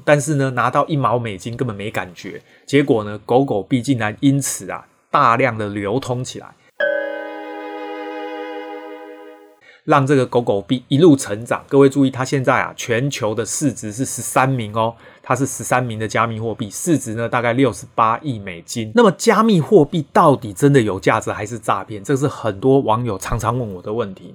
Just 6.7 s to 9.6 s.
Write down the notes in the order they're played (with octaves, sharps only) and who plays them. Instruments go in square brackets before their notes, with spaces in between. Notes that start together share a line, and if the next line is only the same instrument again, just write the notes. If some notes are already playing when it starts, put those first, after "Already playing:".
[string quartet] D#4 G#4 B4 [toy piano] C#5 D5